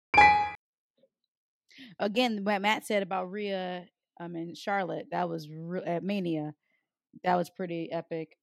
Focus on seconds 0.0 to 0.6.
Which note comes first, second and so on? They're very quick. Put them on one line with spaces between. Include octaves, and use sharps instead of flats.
D7 G#5 B6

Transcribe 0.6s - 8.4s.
Again, what Matt said about Rhea um and Charlotte, that was re- at Mania. That was pretty epic.